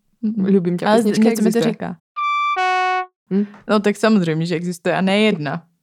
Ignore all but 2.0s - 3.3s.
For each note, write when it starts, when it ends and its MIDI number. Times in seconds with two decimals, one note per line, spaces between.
2.17 2.52 86
2.56 3.00 66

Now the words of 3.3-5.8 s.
Hm? No tak samozřejmě, že existuje a ne jedna.